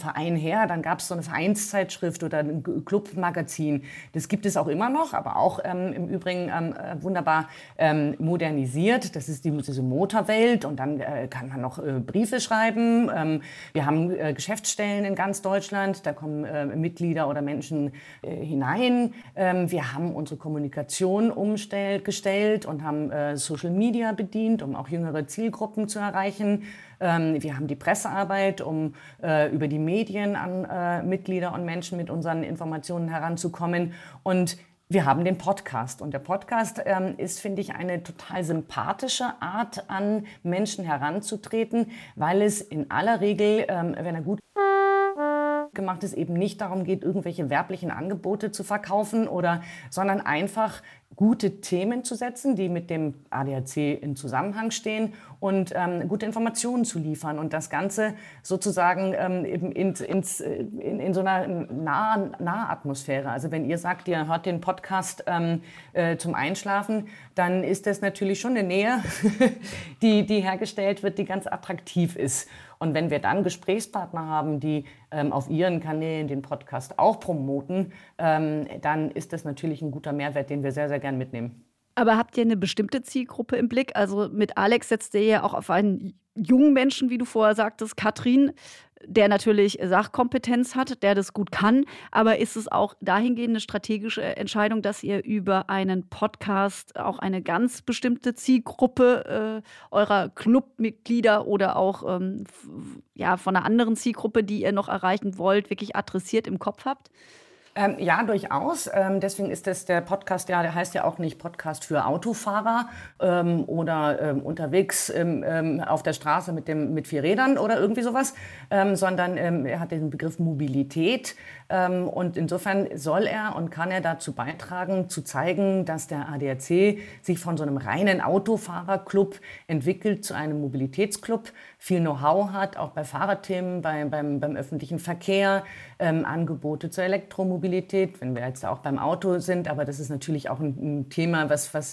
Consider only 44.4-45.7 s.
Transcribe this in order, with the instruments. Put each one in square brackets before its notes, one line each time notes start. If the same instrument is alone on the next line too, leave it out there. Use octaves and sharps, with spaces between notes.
[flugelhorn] G4
D4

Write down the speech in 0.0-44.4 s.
Verein her, dann gab es so eine Vereinszeitschrift oder ein Clubmagazin. Das gibt es auch immer noch, aber auch ähm, im Übrigen ähm, äh, wunderbar ähm, modernisiert. Das ist die, diese Motorwelt und dann äh, kann man noch äh, Briefe schreiben. Ähm, wir haben äh, Geschäftsstellen in ganz ganz Deutschland. Da kommen äh, Mitglieder oder Menschen äh, hinein. Ähm, wir haben unsere Kommunikation umgestellt und haben äh, Social Media bedient, um auch jüngere Zielgruppen zu erreichen. Ähm, wir haben die Pressearbeit, um äh, über die Medien an äh, Mitglieder und Menschen mit unseren Informationen heranzukommen. Und wir haben den Podcast und der Podcast ähm, ist, finde ich, eine total sympathische Art, an Menschen heranzutreten, weil es in aller Regel, ähm, wenn er gut